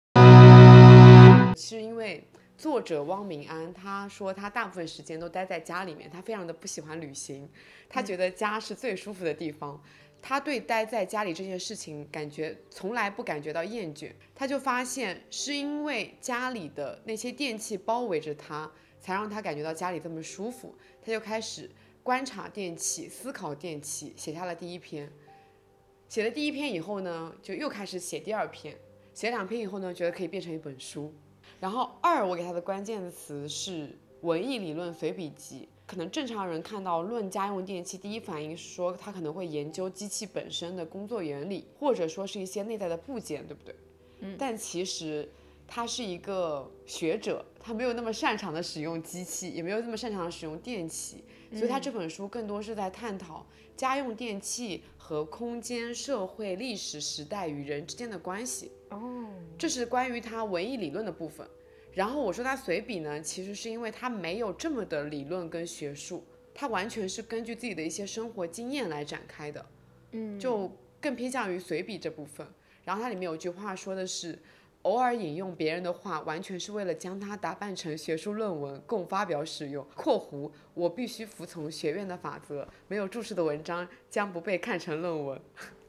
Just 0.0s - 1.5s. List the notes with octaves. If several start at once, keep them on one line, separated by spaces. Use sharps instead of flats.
B2 F#3